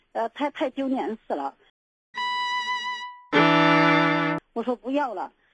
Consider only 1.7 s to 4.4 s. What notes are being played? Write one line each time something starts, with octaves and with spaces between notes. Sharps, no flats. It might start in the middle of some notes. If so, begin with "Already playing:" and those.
B5
E3 D4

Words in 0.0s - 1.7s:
呃，太太丢脸死了！